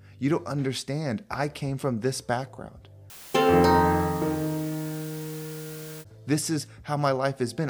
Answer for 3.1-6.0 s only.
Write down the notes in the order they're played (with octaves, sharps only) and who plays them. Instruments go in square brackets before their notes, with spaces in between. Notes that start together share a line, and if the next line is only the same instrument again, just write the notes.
[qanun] C4 A4 F5
[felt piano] F2 D#3
[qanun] D#4
[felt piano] D#3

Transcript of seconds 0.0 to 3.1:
You don't understand. I came from this background.